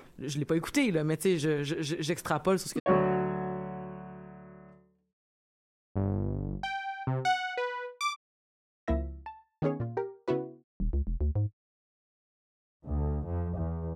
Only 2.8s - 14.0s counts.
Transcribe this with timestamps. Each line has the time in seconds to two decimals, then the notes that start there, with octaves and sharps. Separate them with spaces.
2.86 D2 F#3 F#4 C#5
5.96 G1
6.63 G5
7.07 C3
7.25 F#5
7.57 B4
8.01 D6
8.88 C#2 F3 A#3 E4 E5 A#6
9.26 A5
9.62 D#3 B3 C#4 G#4 C#5
9.80 A#2 F4
9.97 G4 A#4
10.28 C#3 B3 E4 F#4 B4
10.80 D#1
10.93 C#2
11.07 E1
11.21 D2
11.35 G#2
12.85 D2
13.25 F2
13.57 E2